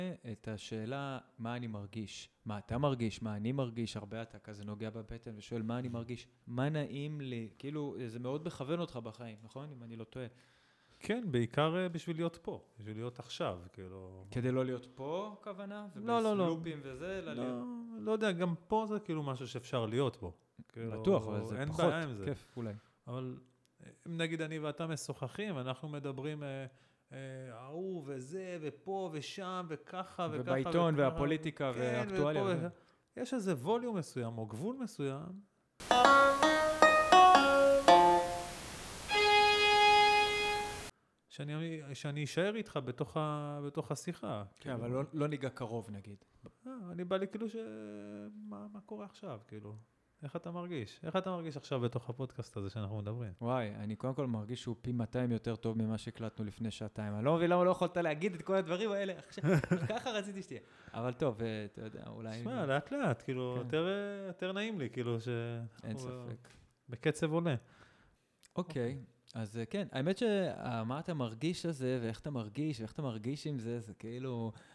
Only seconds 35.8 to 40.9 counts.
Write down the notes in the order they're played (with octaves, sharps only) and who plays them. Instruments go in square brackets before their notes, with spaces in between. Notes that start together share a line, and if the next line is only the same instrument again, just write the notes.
[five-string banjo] B3
C#4
D#4
D#5
F#4
C#4
F3
[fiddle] G#4 G#5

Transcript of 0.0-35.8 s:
את השאלה, מה אני מרגיש? מה אתה מרגיש? מה אני מרגיש? הרבה אתה כזה נוגע בבטן ושואל, מה אני מרגיש? מה נעים לי? כאילו, זה מאוד מכוון אותך בחיים, נכון? אם אני לא טועה. כן, בעיקר אה, בשביל להיות פה, בשביל להיות עכשיו, כאילו... כדי לא להיות פה, הכוונה? לא, לא, לא. ובסלופים וזה, אלא להיות... לא, לא יודע, גם פה זה כאילו משהו שאפשר להיות בו. כאילו, בטוח, אבל זה פחות. כיף, אולי. אבל אה, אם נגיד אני ואתה משוחחים, אנחנו מדברים אה, ההוא וזה, ופה ושם, וככה וככה. ובעיתון, וככה. והפוליטיקה, כן, והאקטואליה. ופה וזה. וככה. יש איזה ווליום מסוים, או גבול מסוים,